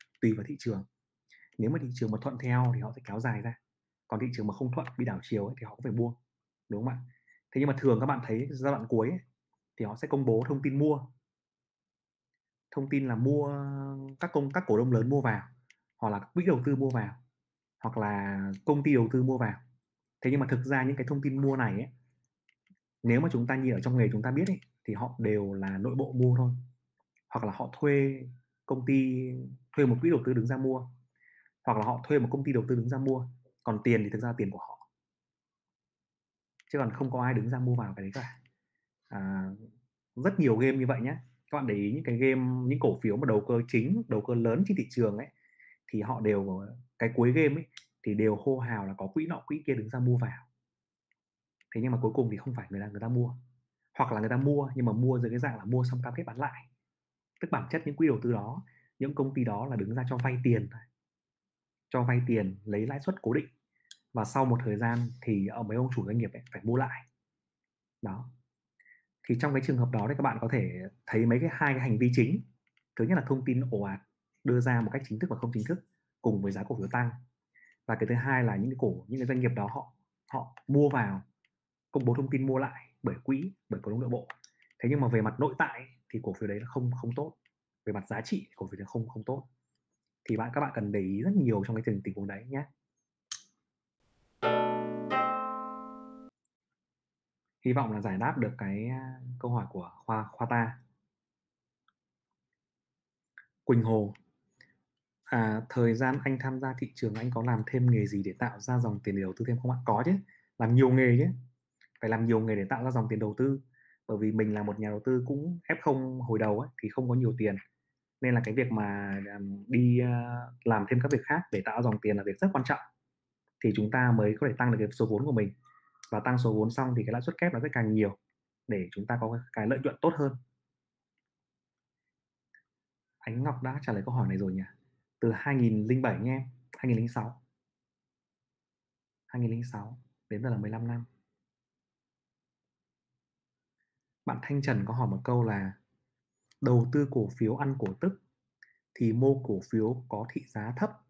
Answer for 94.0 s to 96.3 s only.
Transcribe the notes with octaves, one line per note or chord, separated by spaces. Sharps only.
B2 A3 D4
C4 C5 D#5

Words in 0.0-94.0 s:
tùy vào thị trường. Nếu mà thị trường mà thuận theo thì họ sẽ kéo dài ra. Còn thị trường mà không thuận bị đảo chiều ấy, thì họ cũng phải buông đúng không ạ? Thế nhưng mà thường các bạn thấy giai đoạn cuối ấy, thì họ sẽ công bố thông tin mua. Thông tin là mua các công các cổ đông lớn mua vào hoặc là quỹ đầu tư mua vào hoặc là công ty đầu tư mua vào. Thế nhưng mà thực ra những cái thông tin mua này ấy, nếu mà chúng ta nhìn ở trong nghề chúng ta biết ấy, thì họ đều là nội bộ mua thôi. Hoặc là họ thuê công ty thuê một quỹ đầu tư đứng ra mua. Hoặc là họ thuê một công ty đầu tư đứng ra mua còn tiền thì thực ra là tiền của họ. Chứ còn không có ai đứng ra mua vào cái đấy cả. À, rất nhiều game như vậy nhé các bạn để ý những cái game những cổ phiếu mà đầu cơ chính đầu cơ lớn trên thị trường ấy thì họ đều cái cuối game ấy thì đều hô hào là có quỹ nọ quỹ kia đứng ra mua vào thế nhưng mà cuối cùng thì không phải người ta người ta mua. Hoặc là người ta mua, nhưng mà mua dưới cái dạng là mua xong cam kết bán lại. Tức bản chất những quỹ đầu tư đó, những công ty đó là đứng ra cho vay tiền thôi. Cho vay tiền, lấy lãi suất cố định. Và sau một thời gian thì ở mấy ông chủ doanh nghiệp ấy phải mua lại. Đó. Thì trong cái trường hợp đó thì các bạn có thể thấy mấy cái hai cái hành vi chính. Thứ nhất là thông tin ồ ạt, đưa ra một cách chính thức và không chính thức, cùng với giá cổ phiếu tăng. Và cái thứ hai là những cái cổ, những cái doanh nghiệp đó họ họ mua vào công bố thông tin mua lại bởi quỹ bởi cổ đông nội bộ. Thế nhưng mà về mặt nội tại thì cổ phiếu đấy là không không tốt. Về mặt giá trị cổ phiếu đấy không không tốt. Thì bạn các bạn cần để ý rất nhiều trong cái tình tình huống đấy nhé.